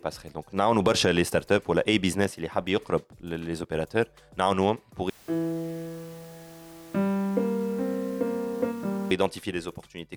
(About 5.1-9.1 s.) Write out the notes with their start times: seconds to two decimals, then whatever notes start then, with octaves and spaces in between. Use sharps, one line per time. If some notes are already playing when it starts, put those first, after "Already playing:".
5.28 E3
6.94 G3
7.37 A#3
7.78 C4
8.21 A#3
8.62 A#3
8.83 G3